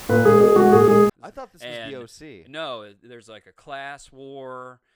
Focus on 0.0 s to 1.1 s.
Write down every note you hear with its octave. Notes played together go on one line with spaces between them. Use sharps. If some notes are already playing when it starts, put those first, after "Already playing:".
A#2 B4
G#3 G#4
B2 G#4
G#3 F#4
A#2 G#4
G#3 G#4